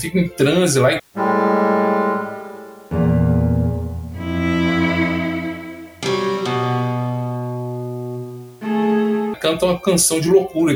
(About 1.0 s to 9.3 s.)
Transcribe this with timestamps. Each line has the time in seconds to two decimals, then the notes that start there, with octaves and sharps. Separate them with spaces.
1.16 A2 G3 G#3
2.91 E2 A#2
4.15 F2 E4
6.03 F#3 G3
6.45 B2
8.62 A3 G#4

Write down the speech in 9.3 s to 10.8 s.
canta uma canção de loucura,